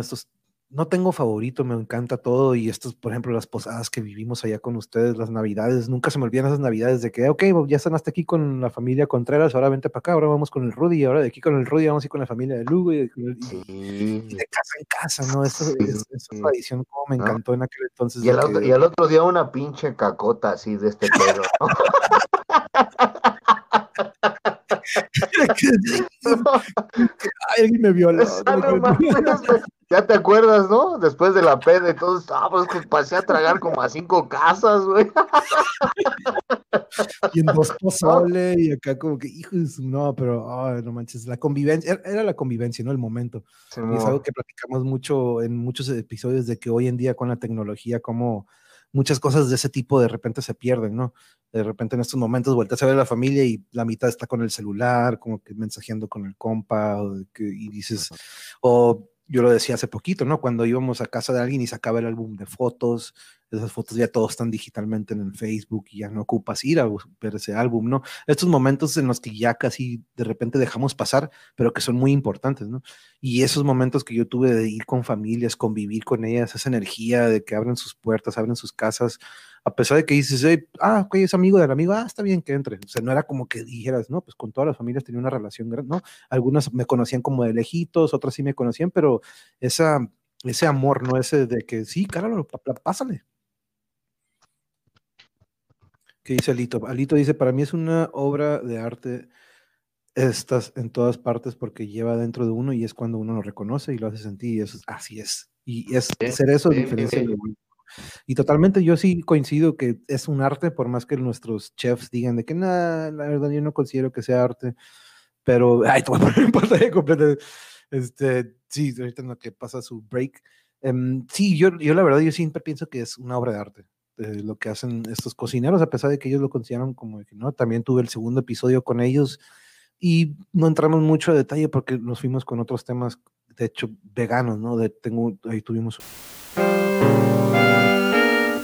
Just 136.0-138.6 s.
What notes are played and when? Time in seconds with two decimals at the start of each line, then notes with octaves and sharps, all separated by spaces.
136.57 F3 G3 C5
137.01 A#2 C#3
137.54 B3 F5 F6
138.12 A#3 D4 G#4 A#4